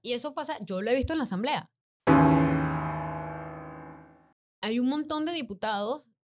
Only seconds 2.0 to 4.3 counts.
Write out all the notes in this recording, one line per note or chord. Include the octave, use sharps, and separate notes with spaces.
G#1 D#2 C#3 E3 G#3 C#4